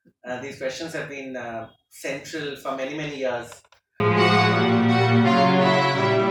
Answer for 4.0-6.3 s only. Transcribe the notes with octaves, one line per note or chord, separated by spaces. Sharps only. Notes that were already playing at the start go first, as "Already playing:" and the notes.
Already playing: A2 F3 G#3
F#4 F#5
A#2 G3
F#4 F#5
C#3 F#3 F4 F5
E4 E5
A#2 G3